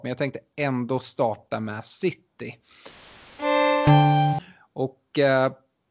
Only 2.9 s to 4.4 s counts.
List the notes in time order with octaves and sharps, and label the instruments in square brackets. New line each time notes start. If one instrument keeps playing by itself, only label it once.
[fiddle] D4 C5
[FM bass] D3 [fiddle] G5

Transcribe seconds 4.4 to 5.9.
Och eh,